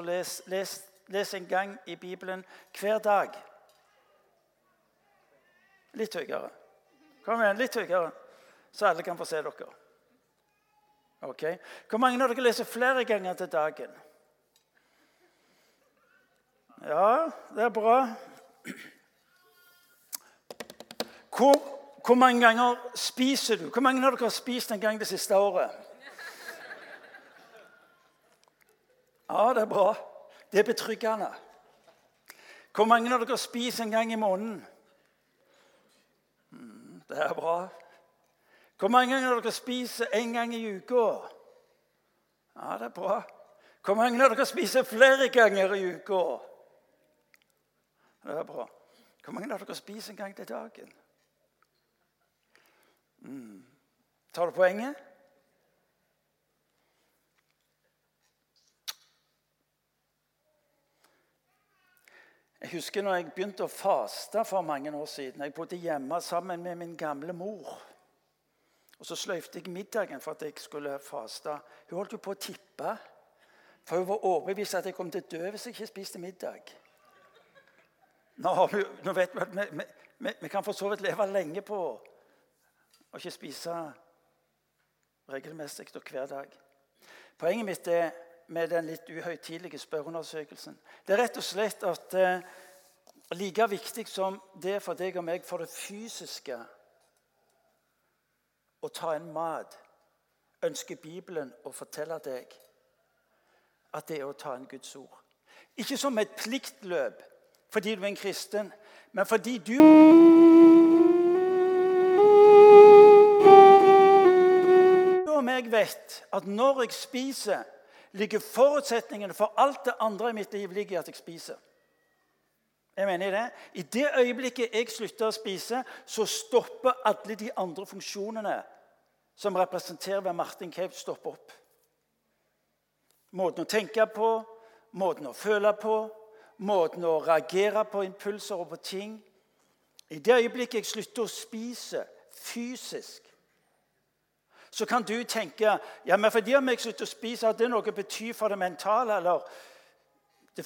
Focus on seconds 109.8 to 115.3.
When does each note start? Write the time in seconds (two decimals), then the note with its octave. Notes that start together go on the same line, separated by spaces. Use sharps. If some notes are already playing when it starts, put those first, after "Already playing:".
Already playing: D#4
110.11 E4
110.93 F4
111.34 F#4
112.18 G#4
113.42 G4
113.84 G4
114.25 F#4
114.67 F#4